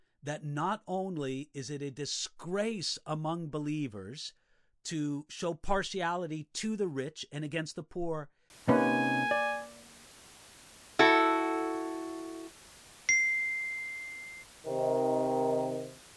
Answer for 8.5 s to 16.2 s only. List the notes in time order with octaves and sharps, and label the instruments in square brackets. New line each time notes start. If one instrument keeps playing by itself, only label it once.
[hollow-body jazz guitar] C3 C#4 D#4 [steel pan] A#3 B4 [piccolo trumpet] G#5
[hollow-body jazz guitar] D5
[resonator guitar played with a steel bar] E4 F#4 A4
[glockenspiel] C7
[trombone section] C3 D#3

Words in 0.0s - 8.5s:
that not only is it a disgrace among believers to show partiality to the rich and against the poor,